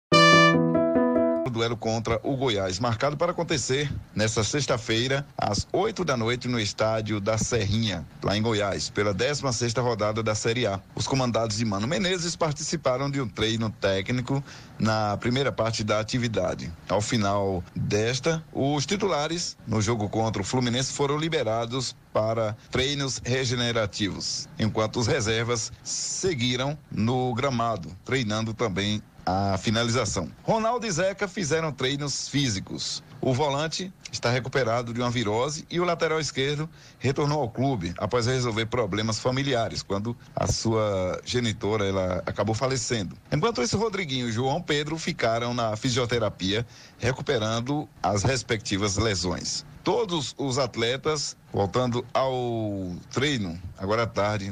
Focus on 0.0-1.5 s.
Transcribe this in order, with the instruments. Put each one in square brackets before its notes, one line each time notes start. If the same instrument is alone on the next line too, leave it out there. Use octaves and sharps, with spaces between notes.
[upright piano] E3 [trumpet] D5
[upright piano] E3
B3
E4
B3
E4